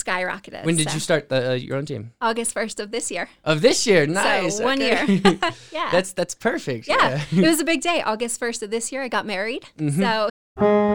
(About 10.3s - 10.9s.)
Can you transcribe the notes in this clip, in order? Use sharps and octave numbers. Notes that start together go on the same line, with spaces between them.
G#3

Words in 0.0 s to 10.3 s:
skyrocketed. When did So, you start the, uh, your own team? August first of this year. Of this year, nice. So one okay. year. yeah. that's that's perfect. yeah. it was a big day. August 1st of this year, I got married. So